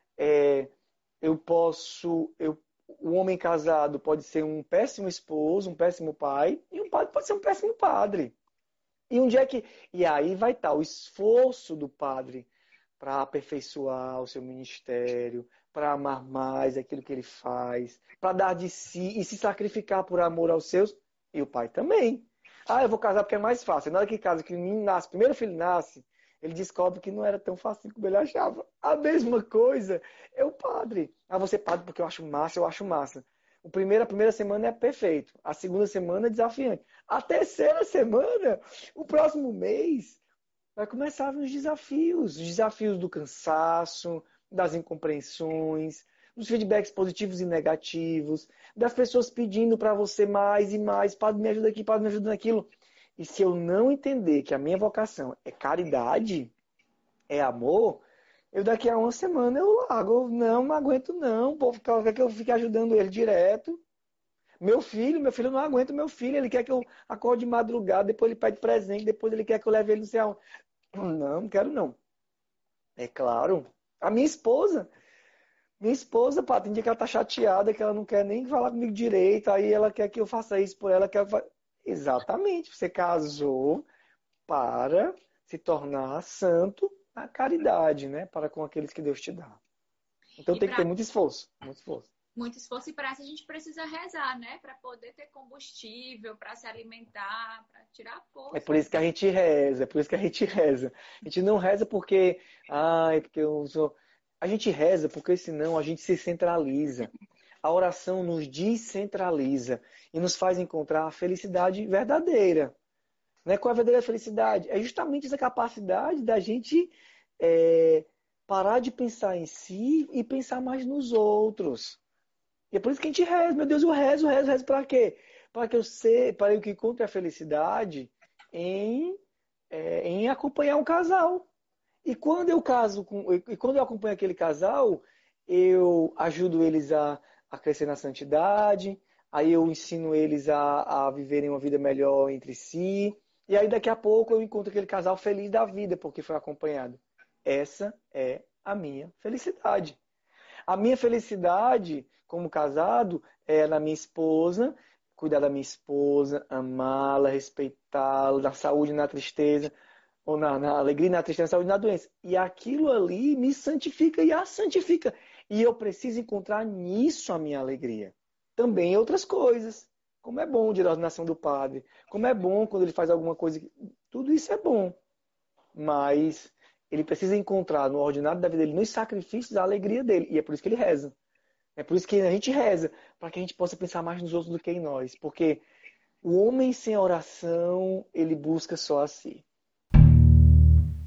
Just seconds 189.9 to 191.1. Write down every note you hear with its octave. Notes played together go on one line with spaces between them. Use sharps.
D#2 A#2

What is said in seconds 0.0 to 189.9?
É, eu posso, eu, o homem casado pode ser um péssimo esposo, um péssimo pai, e um padre pode ser um péssimo padre. E onde é que e aí vai estar o esforço do padre para aperfeiçoar o seu ministério, para amar mais aquilo que ele faz, para dar de si e se sacrificar por amor aos seus, e o pai também. Ah, eu vou casar porque é mais fácil. Na hora que casa, que o menino nasce, o primeiro filho nasce, ele descobre que não era tão fácil como ele achava. A mesma coisa é o padre. Ah, você é padre porque eu acho massa, eu acho massa. O primeiro, a primeira semana é perfeito. A segunda semana é desafiante. A terceira semana, o próximo mês, vai começar os desafios. Os desafios do cansaço, das incompreensões, dos feedbacks positivos e negativos, das pessoas pedindo para você mais e mais, Padre, me ajuda aqui, Padre, me ajuda naquilo. E se eu não entender que a minha vocação é caridade, é amor, eu daqui a uma semana eu largo. Não, não aguento não. O povo quer que eu fique ajudando ele direto. Meu filho, meu filho não aguenta meu filho. Ele quer que eu acorde de madrugada, depois ele pede presente, depois ele quer que eu leve ele no céu. Não, não quero não. É claro. A minha esposa, minha esposa, pá, tem dia que ela tá chateada, que ela não quer nem falar comigo direito, aí ela quer que eu faça isso por ela, quer Exatamente, você casou para se tornar santo na caridade, né? Para com aqueles que Deus te dá. Então E tem pra- que ter muito esforço, muito esforço. Muito esforço e para isso a gente precisa rezar, né? Para poder ter combustível, para se alimentar, para tirar a força. É por isso que a gente reza, é por isso que a gente reza. A gente não reza porque, ai, porque eu sou. A gente reza porque senão a gente se centraliza. A oração nos descentraliza e nos faz encontrar a felicidade verdadeira. Né? Qual é a verdadeira felicidade? É justamente essa capacidade da gente é, parar de pensar em si e pensar mais nos outros. E é por isso que a gente reza. Meu Deus, eu rezo, rezo, rezo para quê? Para que eu sei, para que eu encontre a felicidade em, é, em acompanhar um casal. E quando eu caso com, e quando eu acompanho aquele casal, eu ajudo eles a, a crescer na santidade, aí eu ensino eles a, a viverem uma vida melhor entre si, e aí daqui a pouco eu encontro aquele casal feliz da vida porque foi acompanhado. Essa é a minha felicidade. A minha felicidade como casado é na minha esposa, cuidar da minha esposa, amá-la, respeitá-la, na saúde na tristeza, ou na, na alegria, na tristeza, na saúde na doença. E aquilo ali me santifica e a santifica. E eu preciso encontrar nisso a minha alegria. Também outras coisas. Como é bom o dia da do padre. Como é bom quando ele faz alguma coisa. Tudo isso é bom. Mas ele precisa encontrar no ordinário da vida dele, nos sacrifícios, a alegria dele. E é por isso que ele reza. É por isso que a gente reza. Para que a gente possa pensar mais nos outros do que em nós. Porque o homem sem oração, ele busca só a si.